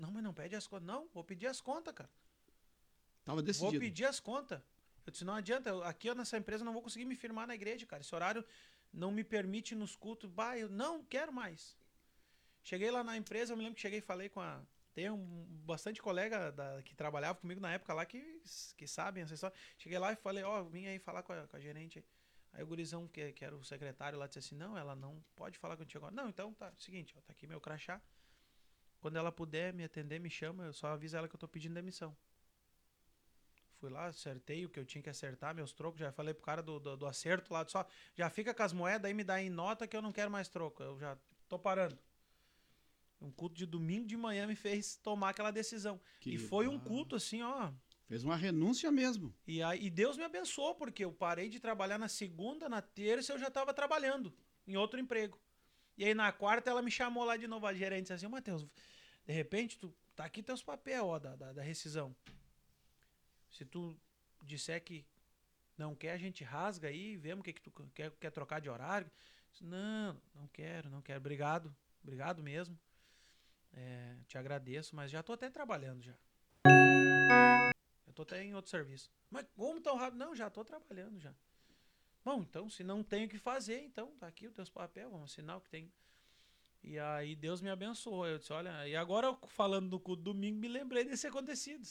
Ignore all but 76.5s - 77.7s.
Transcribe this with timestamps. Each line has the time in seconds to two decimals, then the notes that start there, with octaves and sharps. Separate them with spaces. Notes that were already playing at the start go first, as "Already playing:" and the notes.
76.65 C#3 F#4 G#6 E7
77.30 B3 C#7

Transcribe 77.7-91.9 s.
Eu tô até em outro serviço. Mas como tão rápido? Não, já tô trabalhando já. Bom, então, se não tenho o que fazer, então tá aqui o teus papéis, vamos assinar o que tem E aí Deus me abençoou. Eu disse, olha, e agora eu falando no culto domingo, me lembrei desse acontecido.